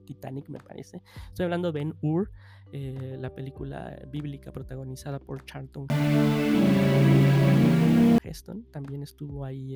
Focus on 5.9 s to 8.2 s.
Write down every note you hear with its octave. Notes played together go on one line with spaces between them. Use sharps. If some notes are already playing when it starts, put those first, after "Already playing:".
Already playing: D3 A3 D4
F2 C#3 G3 C#4 E4
G2 E3 A#3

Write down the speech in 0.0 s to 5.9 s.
Titanic, me parece. Estoy hablando de Ben Hur, eh, la película bíblica protagonizada por Charlton